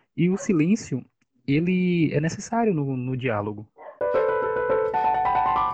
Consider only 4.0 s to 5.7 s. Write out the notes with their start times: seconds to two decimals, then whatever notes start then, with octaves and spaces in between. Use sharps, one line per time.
4.01 B4 D5
4.14 A4 C5
4.28 B4
4.42 A4
4.56 B4
4.70 A4 C5
4.94 F#5 A5
5.04 F#5 A5
5.14 F#5 A5
5.25 G5 B5
5.35 F#5 A5
5.46 A5 C6
5.56 B5 D6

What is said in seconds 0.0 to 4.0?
E o silêncio, ele é necessário no, no diálogo.